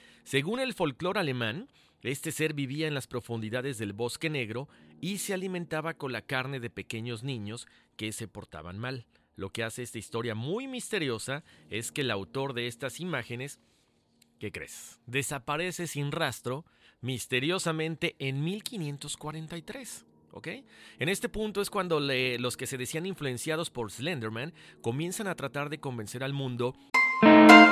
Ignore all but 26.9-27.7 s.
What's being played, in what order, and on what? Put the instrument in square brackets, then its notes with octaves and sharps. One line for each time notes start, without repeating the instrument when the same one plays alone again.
[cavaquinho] C6
[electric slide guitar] A3 D#4
[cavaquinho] C5 F5 C6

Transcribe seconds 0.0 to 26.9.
Según el folclore alemán, este ser vivía en las profundidades del bosque negro y se alimentaba con la carne de pequeños niños que se portaban mal. Lo que hace esta historia muy misteriosa es que el autor de estas imágenes, ¿qué crees? Desaparece sin rastro misteriosamente en 1543. ¿ok? En este punto es cuando los que se decían influenciados por Slenderman comienzan a tratar de convencer al mundo